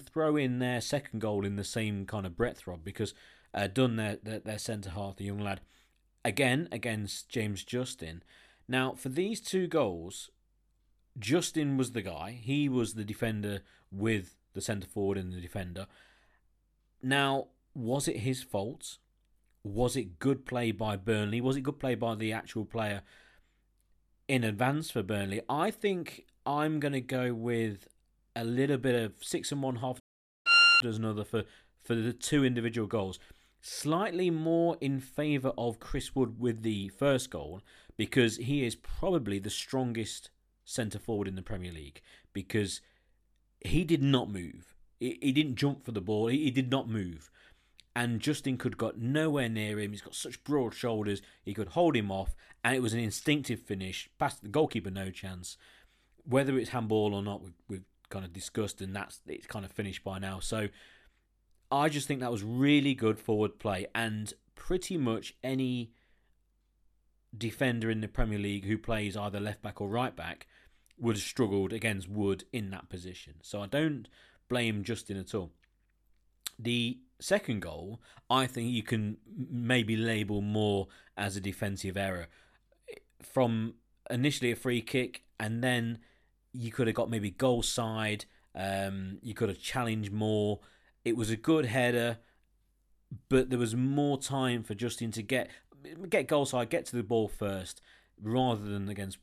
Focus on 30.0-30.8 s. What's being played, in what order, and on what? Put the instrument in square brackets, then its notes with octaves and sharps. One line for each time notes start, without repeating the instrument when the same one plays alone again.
[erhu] F6